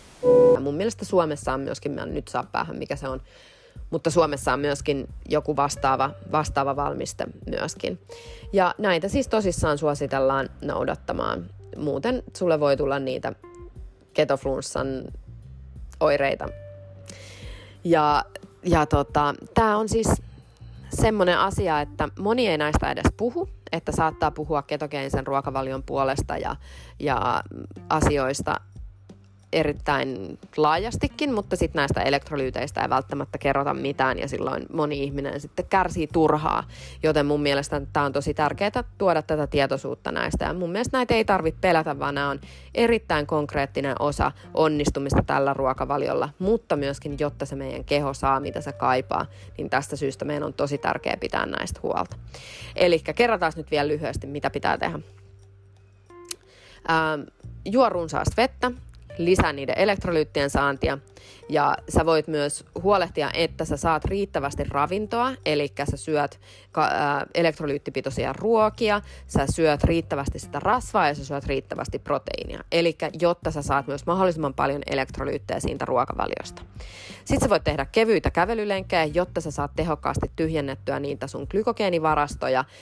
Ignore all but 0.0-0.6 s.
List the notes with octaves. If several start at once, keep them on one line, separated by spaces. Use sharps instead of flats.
D#2 C#3 F#3 C#4 B4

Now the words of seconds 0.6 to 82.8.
Ja mun mielestä Suomessa on myöskin, mä nyt saa päähän mikä se on, mutta Suomessa on myöskin joku vastaava, vastaava valmiste myöskin. Ja näitä siis tosissaan suositellaan noudattamaan. Muuten sulle voi tulla niitä ketoflunssan oireita. Ja, ja tota, tämä on siis semmoinen asia, että moni ei näistä edes puhu, että saattaa puhua ketogeenisen ruokavalion puolesta ja, ja asioista erittäin laajastikin, mutta sitten näistä elektrolyyteistä ei välttämättä kerrota mitään ja silloin moni ihminen sitten kärsii turhaa, joten mun mielestä tämä on tosi tärkeää tuoda tätä tietoisuutta näistä ja mun mielestä näitä ei tarvitse pelätä, vaan nämä on erittäin konkreettinen osa onnistumista tällä ruokavaliolla, mutta myöskin jotta se meidän keho saa mitä se kaipaa, niin tästä syystä meidän on tosi tärkeää pitää näistä huolta. Eli kerrotaan nyt vielä lyhyesti, mitä pitää tehdä. Ähm, juo runsaasti vettä, lisää niiden elektrolyyttien saantia. Ja sä voit myös huolehtia, että sä saat riittävästi ravintoa, eli sä syöt elektrolyyttipitoisia ruokia, sä syöt riittävästi sitä rasvaa ja sä syöt riittävästi proteiinia. Eli jotta sä saat myös mahdollisimman paljon elektrolyyttejä siitä ruokavaliosta. Sitten sä voit tehdä kevyitä kävelylenkkejä, jotta sä saat tehokkaasti tyhjennettyä niitä sun glykogeenivarastoja,